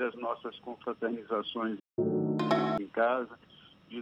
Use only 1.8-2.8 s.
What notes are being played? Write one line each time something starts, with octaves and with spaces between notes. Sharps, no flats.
D#3 F#3 A3 D4
F4
E4 F#4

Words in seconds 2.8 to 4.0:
em casa, de